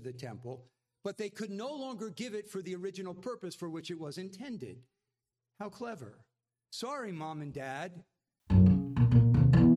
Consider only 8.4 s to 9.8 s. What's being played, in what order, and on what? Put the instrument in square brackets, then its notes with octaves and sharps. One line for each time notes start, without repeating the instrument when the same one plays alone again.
[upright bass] F#2 A2
C#3
A#2
A#2
D#2 C3
E3 B3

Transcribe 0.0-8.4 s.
the temple, but they could no longer give it for the original purpose for which it was intended. How clever. Sorry, mom and dad.